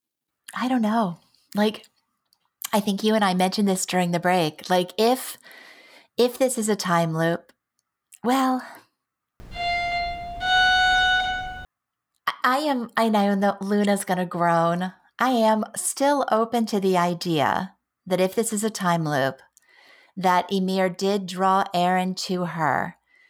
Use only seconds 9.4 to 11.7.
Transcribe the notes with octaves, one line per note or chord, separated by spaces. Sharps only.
F5
F#5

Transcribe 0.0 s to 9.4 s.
I don't know. Like I think you and I mentioned this during the break. Like if if this is a time loop, well,